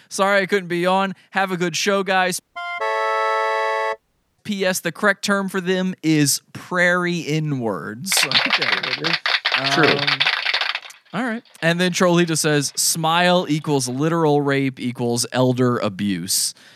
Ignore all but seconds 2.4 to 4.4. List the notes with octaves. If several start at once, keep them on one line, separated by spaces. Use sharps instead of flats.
F5 C6
A4 C#5 E5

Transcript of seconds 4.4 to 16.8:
P.S. The correct term for them is prairie inwards. Okay. True. Um, all right. And then Trolita says smile equals literal rape equals elder abuse.